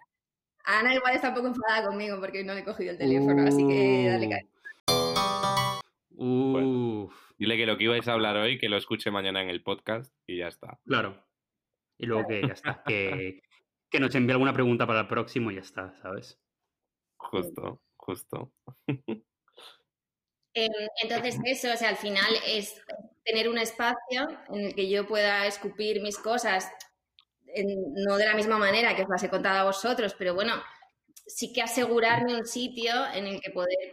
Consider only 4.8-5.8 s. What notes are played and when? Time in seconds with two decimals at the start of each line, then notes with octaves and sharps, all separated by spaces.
4.88 E2 C6 D6
5.16 G3 C#6 D#6
5.43 G3
5.57 B5 C#6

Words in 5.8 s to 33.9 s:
Uf, Dile que lo que ibais a hablar hoy, que lo escuche mañana en el podcast y ya está. claro. Y luego que ya está, que, que nos envíe alguna pregunta para el próximo y ya está, ¿sabes? Justo, justo. Em, Entonces, eso, o sea, al final es tener un espacio en el que yo pueda escupir mis cosas no de la misma manera que os las he contado a vosotros, pero bueno, sí que asegurarme un sitio en el que poder